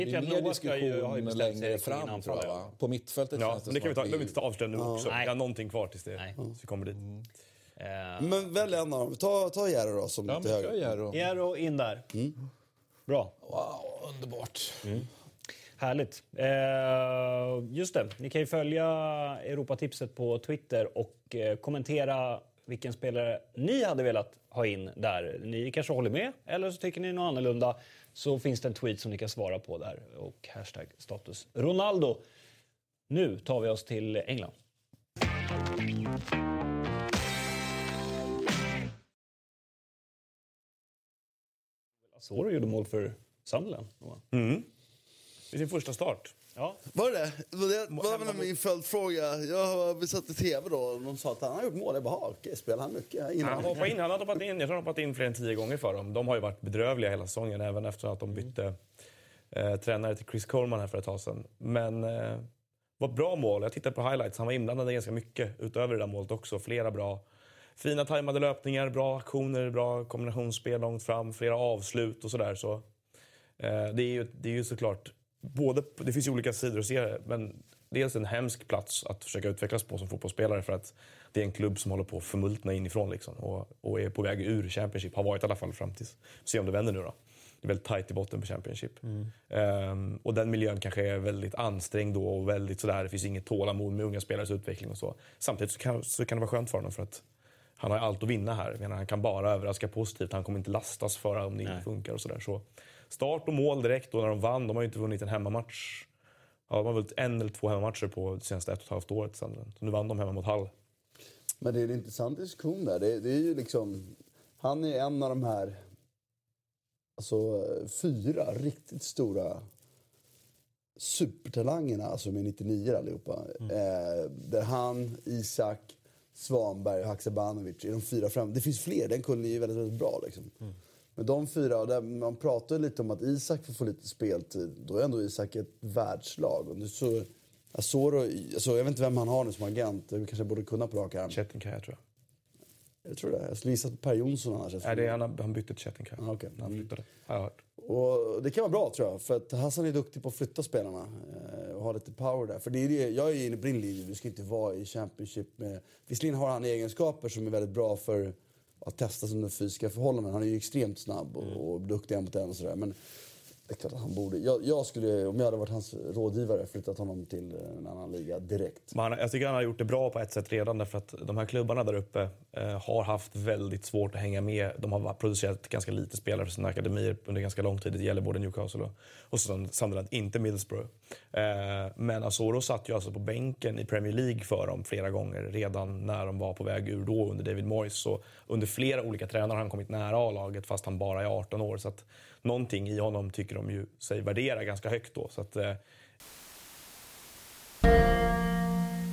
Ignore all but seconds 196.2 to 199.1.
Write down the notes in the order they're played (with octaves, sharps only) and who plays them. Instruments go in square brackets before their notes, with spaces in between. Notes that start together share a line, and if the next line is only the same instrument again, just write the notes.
[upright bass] F3 [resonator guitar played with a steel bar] A#3